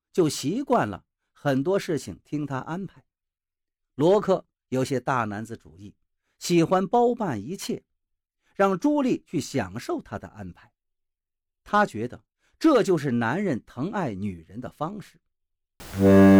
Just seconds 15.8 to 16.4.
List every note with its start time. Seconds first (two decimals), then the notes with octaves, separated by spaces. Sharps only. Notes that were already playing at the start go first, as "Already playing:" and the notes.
15.96 G2